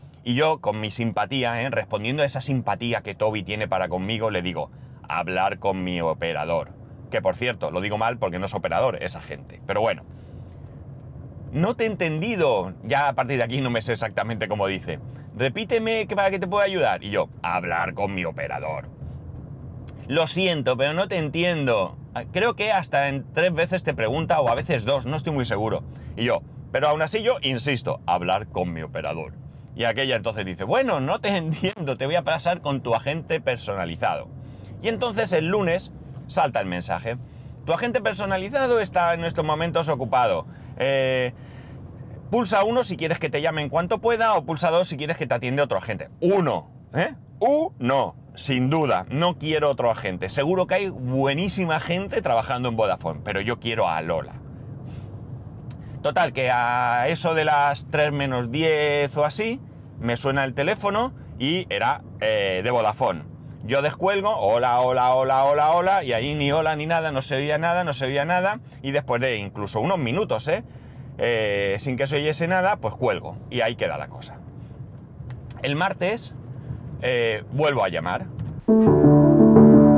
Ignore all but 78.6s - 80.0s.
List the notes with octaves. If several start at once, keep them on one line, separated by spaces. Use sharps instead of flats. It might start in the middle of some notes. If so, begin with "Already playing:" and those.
A3
D2
D3
E4
A3
D2
D3